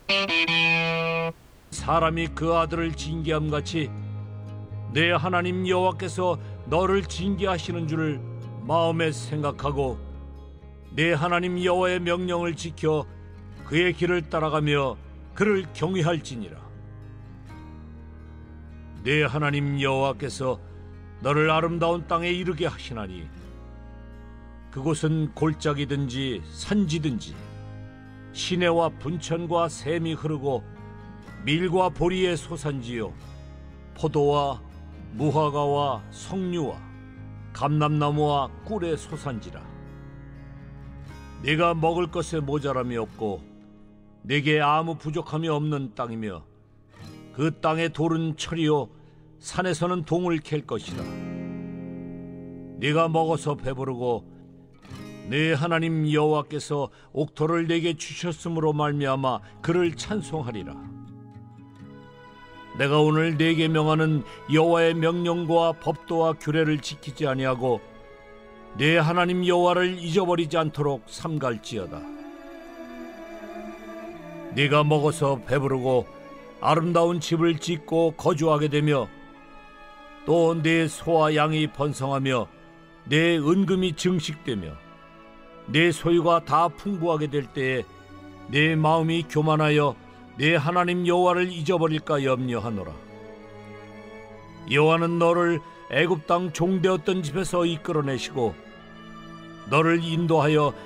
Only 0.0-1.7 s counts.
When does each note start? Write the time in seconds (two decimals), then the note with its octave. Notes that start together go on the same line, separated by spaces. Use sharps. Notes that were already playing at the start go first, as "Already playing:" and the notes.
0.10 G3
0.29 E3
0.48 E3